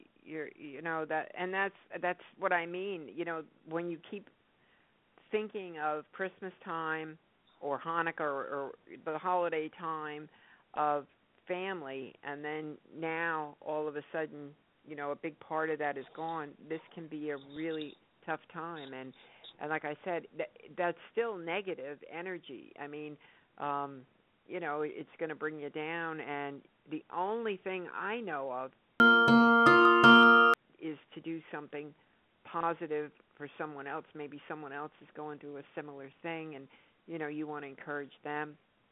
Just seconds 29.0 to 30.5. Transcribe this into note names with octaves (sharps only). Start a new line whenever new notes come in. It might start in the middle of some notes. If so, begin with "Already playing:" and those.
Already playing: A#3 F4 F6
A#3
F4 D#6
D#6
A#3 F6
F6